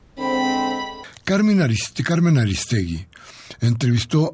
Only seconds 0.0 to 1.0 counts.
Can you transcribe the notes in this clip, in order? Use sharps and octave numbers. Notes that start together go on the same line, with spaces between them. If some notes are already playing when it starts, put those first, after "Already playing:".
D3 G#3 C4 B5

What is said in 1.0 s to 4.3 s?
Carmen, Aristegui entrevistó